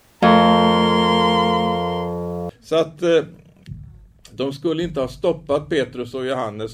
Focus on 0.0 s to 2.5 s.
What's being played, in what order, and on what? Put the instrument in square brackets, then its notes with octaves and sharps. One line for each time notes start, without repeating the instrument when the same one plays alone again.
[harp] F2 [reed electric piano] A3 [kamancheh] A#4 C6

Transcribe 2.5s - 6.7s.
Så att eh, de skulle inte ha stoppat Petrus och Johannes